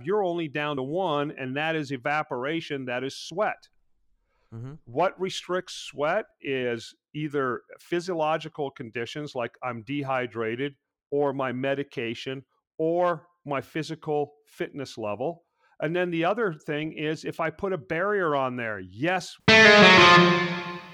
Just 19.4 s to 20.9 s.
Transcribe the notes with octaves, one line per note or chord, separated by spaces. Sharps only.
A3
G#3
F#3
F3